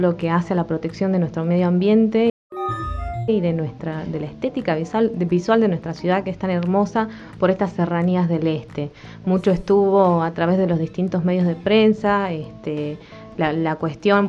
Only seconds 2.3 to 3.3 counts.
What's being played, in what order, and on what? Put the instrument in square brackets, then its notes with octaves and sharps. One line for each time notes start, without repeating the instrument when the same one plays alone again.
[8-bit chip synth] F#4 G5 [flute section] D5 D#6
[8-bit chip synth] A2 E4 A6
A1 E2
[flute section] F5
[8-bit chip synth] A#2